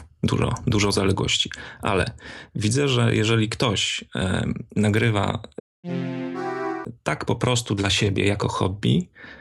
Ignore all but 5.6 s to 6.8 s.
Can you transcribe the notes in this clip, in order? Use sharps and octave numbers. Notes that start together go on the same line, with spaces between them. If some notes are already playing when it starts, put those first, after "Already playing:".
C3 F3
E4 F#4 G4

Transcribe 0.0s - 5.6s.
dużo, dużo zaległości. Ale widzę, że jeżeli ktoś e, nagrywa